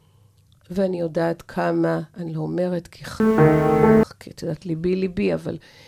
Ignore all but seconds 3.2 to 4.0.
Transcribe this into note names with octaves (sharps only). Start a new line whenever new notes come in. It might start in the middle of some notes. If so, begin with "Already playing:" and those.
Already playing: A3
D#3
A3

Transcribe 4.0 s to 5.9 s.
כי את יודעת, ליבי ליבי, אבל